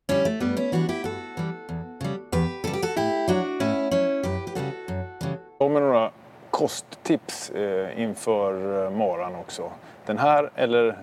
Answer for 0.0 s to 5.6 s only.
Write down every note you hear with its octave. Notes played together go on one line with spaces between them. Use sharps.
D3 G3 C#4 E4
A3
G2 G3 B3
C#4 E4
E3 G3 D4 F#4
E4 G4
G2 F#4 A4
E3 G3
E2
C#3 G3
E2 G4 B4
C#3 G3 A4
G4
F#4 A4
A2 E4 G4
F#3 D4 F#4
A2 C#4 E4
F#3 C#4 E4
F#2 G4 B4
G4
C#3 E3 G3 F#4 A4
F#2
C#3 E3 G3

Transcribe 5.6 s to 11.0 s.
om med några kosttips eh, inför eh, maran också? Den här eller